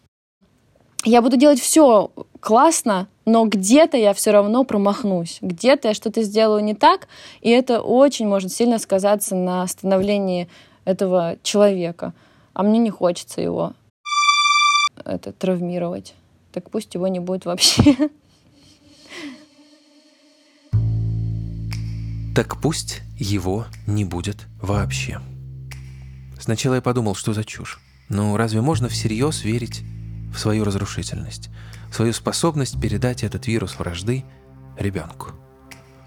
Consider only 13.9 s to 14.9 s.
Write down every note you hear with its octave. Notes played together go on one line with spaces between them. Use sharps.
D6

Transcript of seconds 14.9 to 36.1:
это травмировать. Так пусть его не будет вообще. Так пусть его не будет вообще. Сначала я подумал, что за чушь. Ну, разве можно всерьез верить в свою разрушительность, в свою способность передать этот вирус вражды ребенку.